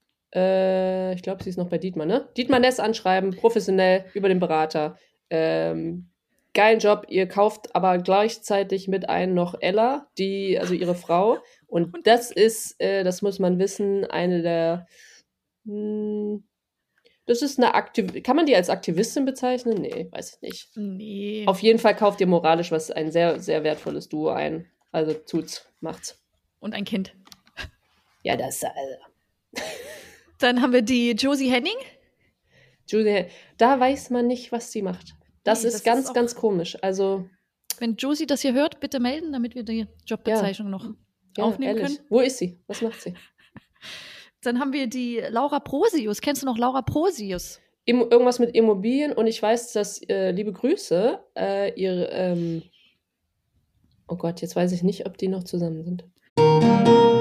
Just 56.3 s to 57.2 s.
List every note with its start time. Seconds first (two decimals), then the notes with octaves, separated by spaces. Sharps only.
56.37 D#3 A#4
56.61 G3 A#3 A#4
56.85 C3 A#4